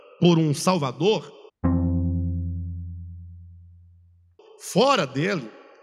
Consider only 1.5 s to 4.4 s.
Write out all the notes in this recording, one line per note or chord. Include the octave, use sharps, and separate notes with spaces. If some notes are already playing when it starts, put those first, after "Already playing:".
F2 E3 C4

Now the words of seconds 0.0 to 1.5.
por um Salvador